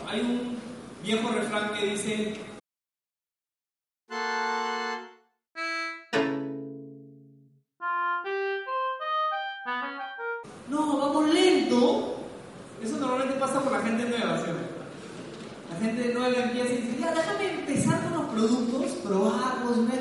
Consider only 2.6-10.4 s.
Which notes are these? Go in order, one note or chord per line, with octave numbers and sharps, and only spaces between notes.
A#3 F#4 A4 A5 C6 F#6
E4
C#3 A3 E4 A4 B4 A#5
F4
G4
C5
D#5
G5
B3
C#4
G5
A#4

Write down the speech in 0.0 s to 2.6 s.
Hay un viejo refrán que dice,